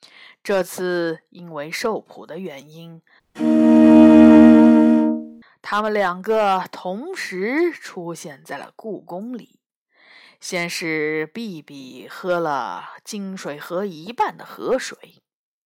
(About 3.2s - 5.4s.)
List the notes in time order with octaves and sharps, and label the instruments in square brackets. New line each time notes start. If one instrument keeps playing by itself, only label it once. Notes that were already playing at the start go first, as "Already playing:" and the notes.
[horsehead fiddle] A#3 D#4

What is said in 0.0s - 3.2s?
这次因为兽谱的原因，